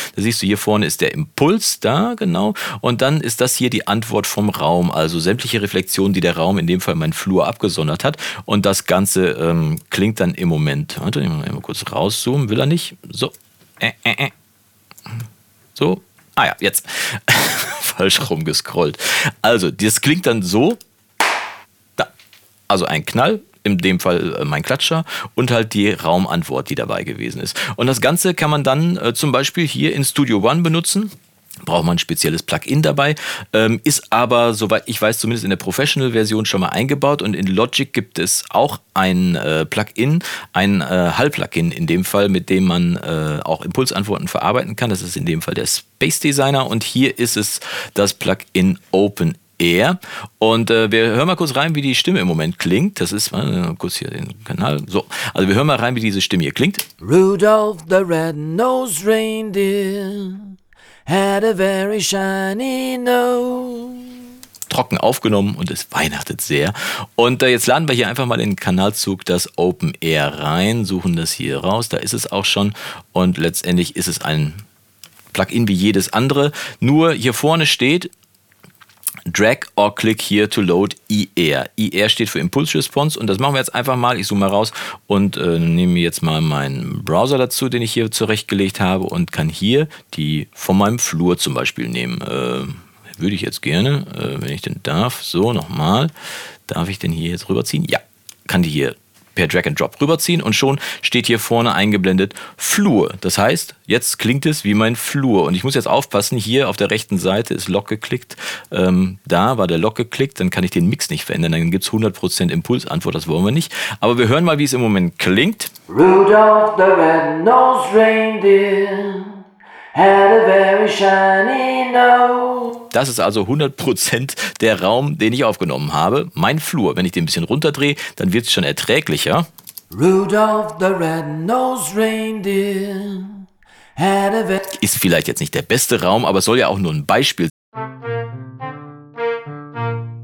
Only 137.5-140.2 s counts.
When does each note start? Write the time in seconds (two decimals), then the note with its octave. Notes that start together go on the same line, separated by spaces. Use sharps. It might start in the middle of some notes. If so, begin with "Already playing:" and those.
137.75 C3 A3
138.03 A#2 A#3
138.32 C3
138.60 D3 C4
139.17 A#3
139.46 D3
139.74 A#2 A#3